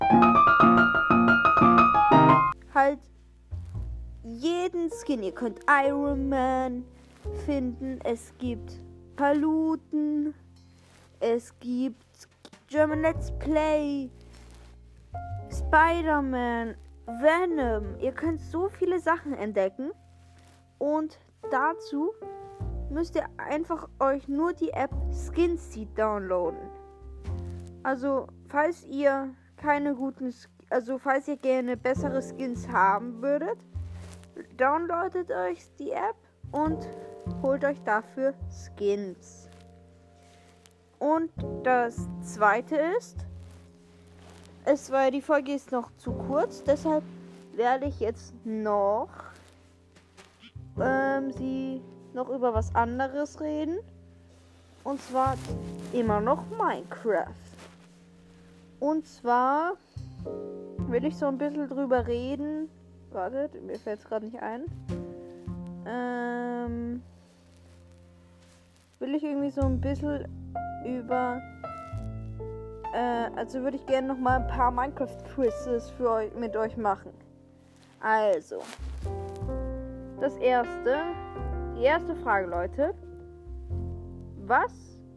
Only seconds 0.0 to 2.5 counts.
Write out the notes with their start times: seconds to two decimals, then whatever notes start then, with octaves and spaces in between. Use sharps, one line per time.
0.01 G5
0.10 A#2 F3 G#5
0.22 D#6
0.35 D6
0.47 F6
0.60 A#2 F3 D#6
0.77 F6
0.95 F6
1.10 A#2 F3 D#6
1.28 F6
1.45 D#6
1.57 D#6
1.61 A#2 F3 D6
1.78 D#6
1.94 G#5
2.11 C3 D#3 A#5
2.29 C6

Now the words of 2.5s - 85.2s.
halt jeden Skin. Ihr könnt Iron Man finden. Es gibt Paluten. Es gibt German Let's Play. Spider-Man. Venom. Ihr könnt so viele Sachen entdecken. Und dazu müsst ihr einfach euch nur die App Skinseed downloaden. Also, falls ihr keine guten Skins also falls ihr gerne bessere Skins haben würdet, downloadet euch die App und holt euch dafür Skins. Und das zweite ist, es war die Folge ist noch zu kurz, deshalb werde ich jetzt noch ähm, sie noch über was anderes reden. Und zwar immer noch Minecraft. Und zwar will ich so ein bisschen drüber reden. Wartet, mir fällt es gerade nicht ein. Ähm, will ich irgendwie so ein bisschen über. Äh, also würde ich gerne noch mal ein paar Minecraft-Quizzes für euch mit euch machen. Also, das erste, die erste Frage, Leute. Was